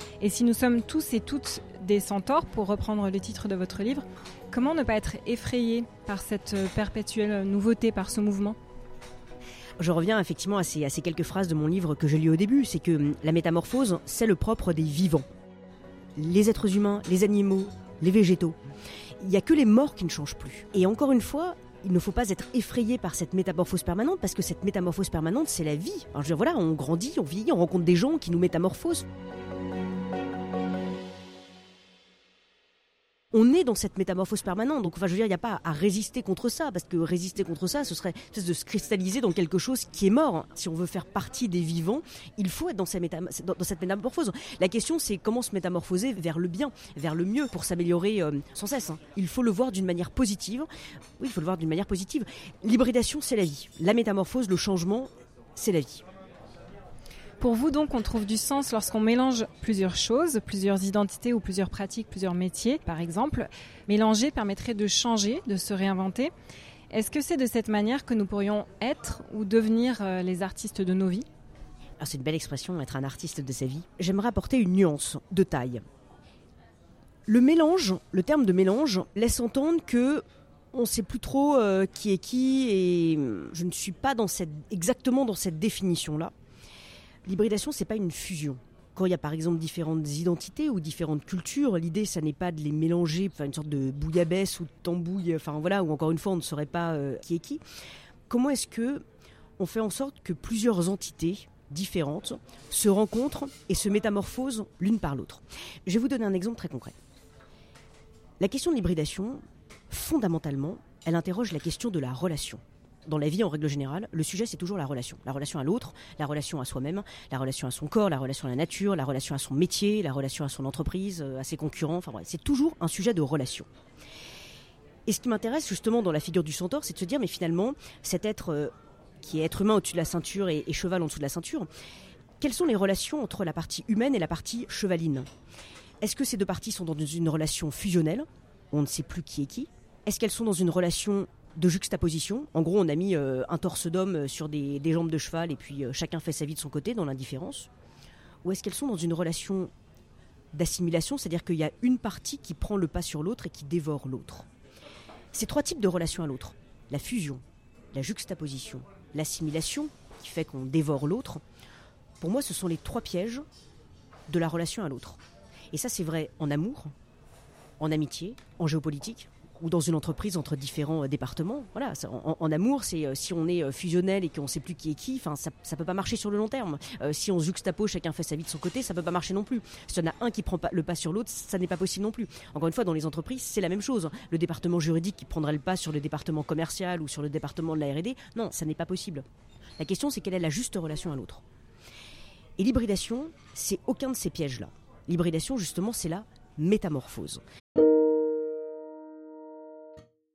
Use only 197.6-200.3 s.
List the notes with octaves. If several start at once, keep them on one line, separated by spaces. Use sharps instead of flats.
D#4 A#4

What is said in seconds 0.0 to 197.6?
et si nous sommes tous et toutes des centaures, pour reprendre le titre de votre livre, comment ne pas être effrayé par cette euh, perpétuelle nouveauté, par ce mouvement? Je reviens effectivement à ces, à ces, quelques phrases de mon livre que j'ai lu au début, c'est que hum, la métamorphose, c'est le propre des vivants. Les êtres humains, les animaux, les végétaux. Il n'y a que les morts qui ne changent plus. Et encore une fois, il ne faut pas être effrayé par cette métamorphose permanente parce que cette métamorphose permanente, c'est la vie. Alors, je voilà, on grandit, on vieillit, on rencontre des gens qui nous métamorphosent. On est dans cette métamorphose permanente. Donc, enfin, je veux dire, il n'y a pas à résister contre ça, parce que résister contre ça, ce serait de se cristalliser dans quelque chose qui est mort. Si on veut faire partie des vivants, il faut être dans, cette, métam dans cette métamorphose. La question, c'est comment se métamorphoser vers le bien, vers le mieux, pour s'améliorer euh, sans cesse. Hein. Il faut le voir d'une manière positive. Oui, il faut le voir d'une manière positive. L'hybridation, c'est la vie. La métamorphose, le changement, c'est la vie. Pour vous donc, on trouve du sens lorsqu'on mélange plusieurs choses, plusieurs identités ou plusieurs pratiques, plusieurs métiers, par exemple. Mélanger permettrait de changer, de se réinventer. Est-ce que c'est de cette manière que nous pourrions être ou devenir euh, les artistes de nos vies? Ah, C'est une belle expression, être un artiste de sa vie. J'aimerais apporter une nuance de taille. Le mélange, le terme de mélange, laisse entendre que on ne sait plus trop euh, qui est qui et je ne suis pas exactement dans cette définition-là. L'hybridation, c'est pas une fusion. Quand il y a par exemple différentes identités ou différentes cultures, l'idée, ça n'est pas de les mélanger, enfin une sorte de bouillabaisse ou de tambouille, enfin voilà, ou encore une fois, on ne saurait pas euh, qui est qui. Comment est-ce que on fait en sorte que plusieurs entités différentes se rencontrent et se métamorphosent l'une par l'autre? Je vais vous donner un exemple très concret. La question de l'hybridation, fondamentalement, elle interroge la question de la relation dans la vie en règle générale, le sujet c'est toujours la relation. La relation à l'autre, la relation à soi-même, la relation à son corps, la relation à la nature, la relation à son métier, la relation à son entreprise, euh, à ses concurrents, enfin c'est toujours un sujet de relation. Et ce qui m'intéresse justement dans la figure du centaure, c'est de se dire mais finalement, cet être euh, qui est être humain au-dessus de la ceinture et cheval en dessous de la ceinture, quelles sont les relations entre la partie humaine et la partie chevaline? Est-ce que ces deux parties sont dans une relation fusionnelle? On ne sait plus qui est qui. Est-ce qu'elles sont dans une relation de juxtaposition. En gros, on a mis euh, un torse d'homme sur des, des, jambes de cheval et puis euh, chacun fait sa vie de son côté dans l'indifférence. Ou est-ce qu'elles sont dans une relation d'assimilation, c'est-à-dire qu'il y a une partie qui prend le pas sur l'autre et qui dévore l'autre? Ces trois types de relations à l'autre, la fusion, la juxtaposition, l'assimilation, qui fait qu'on dévore l'autre, pour moi, ce sont les trois pièges de la relation à l'autre. Et ça, c'est vrai en amour, en amitié, en géopolitique, ou dans une entreprise entre différents euh, départements. Voilà, en, amour, c'est euh, si on est euh, fusionnel et qu'on sait plus qui est qui, ça, ça peut pas marcher sur le long terme. Si on se juxtapose, chacun fait sa vie de son côté, ça peut pas marcher non plus. Si on a un qui prend pas le pas sur l'autre, ça n'est pas possible non plus. Encore une fois, dans les entreprises, c'est la même chose. Le département juridique qui prendrait le pas sur le département commercial ou sur le département de la R&D, non, ça n'est pas possible. La question, c'est quelle est la juste relation à l'autre. Et l'hybridation, c'est aucun de ces pièges-là. L'hybridation, justement, c'est la métamorphose.